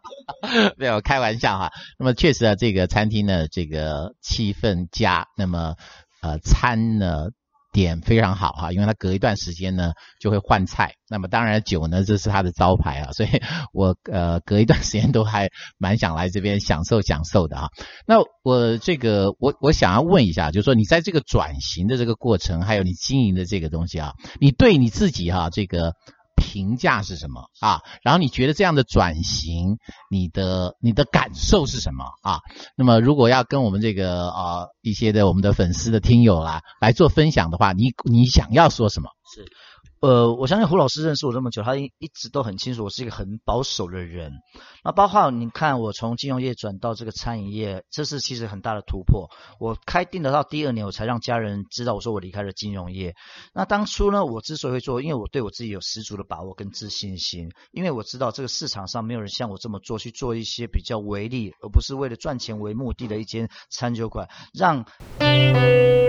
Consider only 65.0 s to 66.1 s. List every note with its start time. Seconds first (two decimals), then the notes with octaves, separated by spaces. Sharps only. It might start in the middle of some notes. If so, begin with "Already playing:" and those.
65.20 C3 D4
65.54 B3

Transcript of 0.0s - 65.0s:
没有开玩笑哈。那么确实啊，这个餐厅呢，这个气氛佳，那么呃餐呢点非常好哈，因为它隔一段时间呢就会换菜。那么当然酒呢，这是它的招牌啊，所以我呃隔一段时间都还蛮想来这边享受享受的哈。那我这个我我想要问一下，就是说你在这个转型的这个过程，还有你经营的这个东西啊，你对你自己哈这个。评价是什么啊？然后你觉得这样的转型，你的你的感受是什么啊？那么如果要跟我们这个啊一些的我们的粉丝的听友啊来做分享的话，你你想要说什么？是呃，我相信胡老师认识我这么久，他一一直都很清楚我是一个很保守的人。那包括你看，我从金融业转到这个餐饮业，这是其实很大的突破。我开店的到第二年，我才让家人知道我说我离开了金融业。那当初呢，我之所以会做，因为我对我自己有十足的把握跟自信心，因为我知道这个市场上没有人像我这么做，去做一些比较唯利，而不是为了赚钱为目的的一间餐酒馆，让。